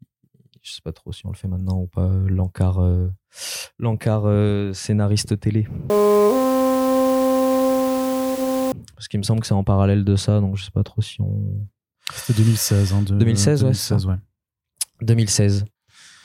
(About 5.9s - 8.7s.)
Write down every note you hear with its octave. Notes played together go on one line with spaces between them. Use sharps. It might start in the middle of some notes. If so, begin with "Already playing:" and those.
Already playing: G#3
C4
C4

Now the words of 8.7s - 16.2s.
parce qu'il me semble que c'est en parallèle de ça, donc je sais pas trop si on. C'était 2016. Hein, de- 2016, ouais, c'est 2016, ouais. 2016,